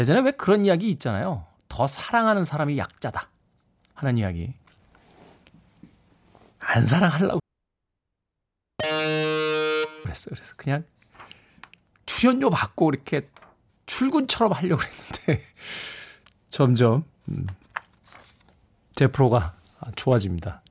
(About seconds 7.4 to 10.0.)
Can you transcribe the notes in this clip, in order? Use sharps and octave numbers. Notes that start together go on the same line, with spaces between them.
A#4 D#5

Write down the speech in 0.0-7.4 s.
예전에 왜 그런 이야기 있잖아요. 더 사랑하는 사람이 약자다. 하는 이야기. 안 사랑하려고